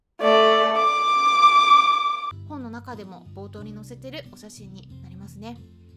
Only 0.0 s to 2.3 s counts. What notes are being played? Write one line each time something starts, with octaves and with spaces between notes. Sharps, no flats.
A3 D5
D6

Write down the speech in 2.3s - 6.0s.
本の中でも冒頭に載せてるお写真になりますね。